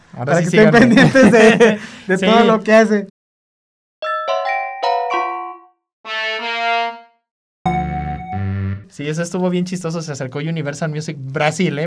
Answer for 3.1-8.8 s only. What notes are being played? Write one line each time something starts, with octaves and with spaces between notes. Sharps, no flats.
D#5 E6 A6
C#5 E5 F#5 C6
G5 A#6 D7
B4 C#5 F5 F#5 A#5 B5
F4 F#5 C6 C#6 D7
A3
A#3
D2 F3 F#5
G2